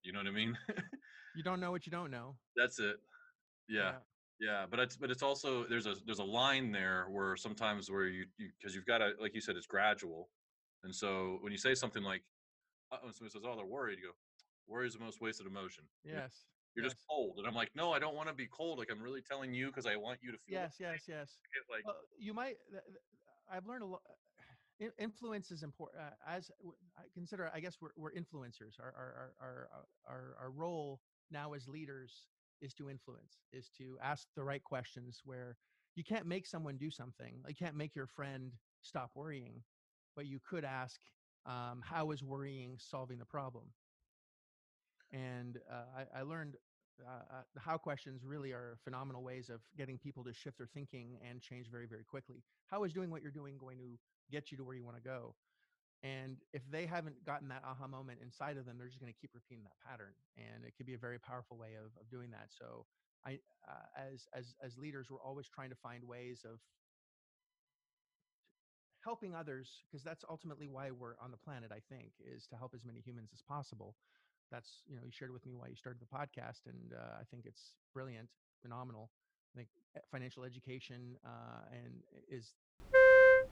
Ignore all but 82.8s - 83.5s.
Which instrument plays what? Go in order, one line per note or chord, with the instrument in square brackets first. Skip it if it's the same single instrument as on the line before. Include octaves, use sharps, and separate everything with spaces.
[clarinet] C5